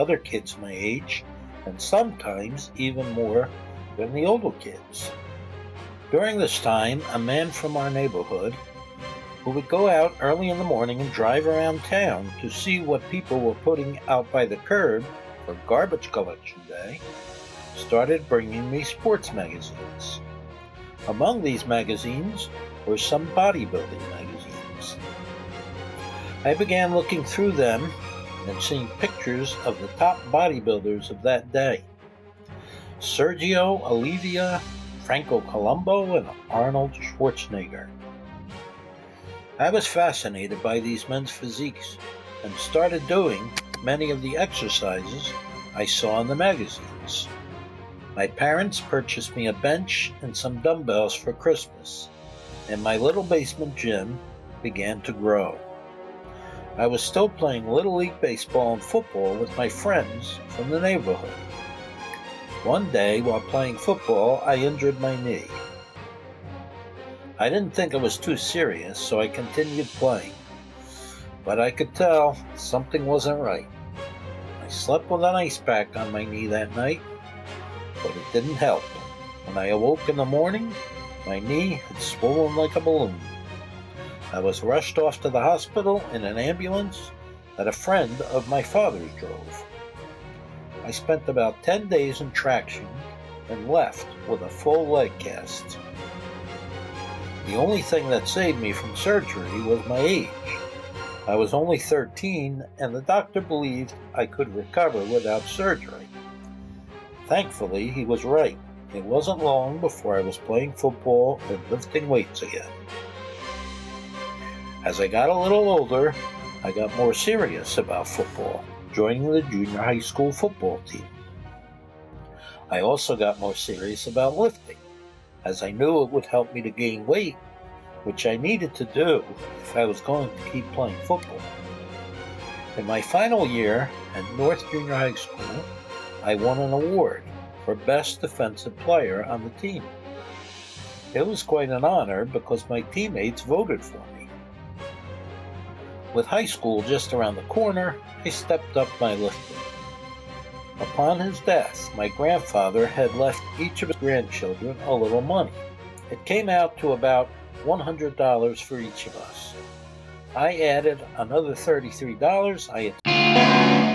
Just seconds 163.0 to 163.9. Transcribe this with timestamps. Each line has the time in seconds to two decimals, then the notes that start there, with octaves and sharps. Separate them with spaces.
163.06 D2 F4
163.36 F#2 B3